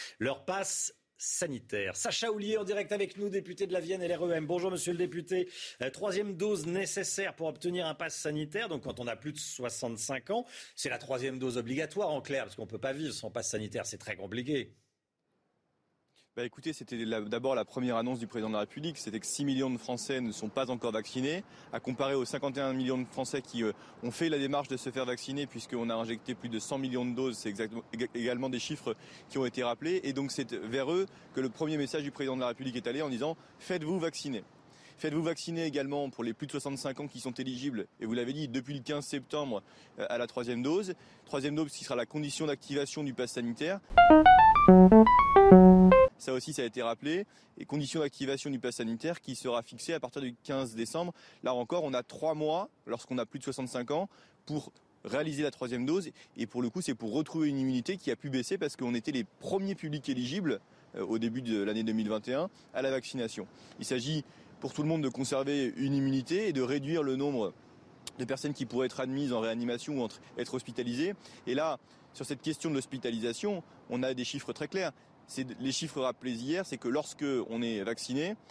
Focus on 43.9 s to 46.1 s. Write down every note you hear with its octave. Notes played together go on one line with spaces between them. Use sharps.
F5
D#4
F#5
A5
D6
F#3
A3
B5
C#6
G4
F#3
C5